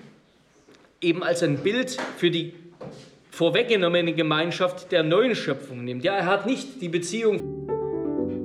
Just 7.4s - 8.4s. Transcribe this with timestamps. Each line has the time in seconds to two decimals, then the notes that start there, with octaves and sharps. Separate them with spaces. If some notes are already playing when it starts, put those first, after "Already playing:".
Already playing: D2 C#3 F#3 G4
7.69 A4
7.82 G4
7.93 E4
8.05 D4
8.17 G2 F#3 B3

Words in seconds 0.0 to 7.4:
eben als ein Bild für die vorweggenommene Gemeinschaft der neuen Schöpfung nimmt. Ja, er hat nicht die Beziehung